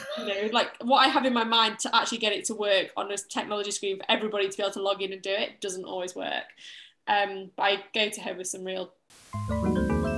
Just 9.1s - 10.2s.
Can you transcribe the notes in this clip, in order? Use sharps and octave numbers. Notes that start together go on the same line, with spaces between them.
G#2 C6
D#2 A3 D5 B5
F3 G3 G#3 A#3 D#4 F#4
C#2 A3 C4 C5 G6
E2 D#3 A#3 G#4 B5 D6
C5 E5 G6 E7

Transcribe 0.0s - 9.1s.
you know, like what I have in my mind to actually get it to work on a technology screen for everybody to be able to log in and do it doesn't always work. Um, but I go to her with some real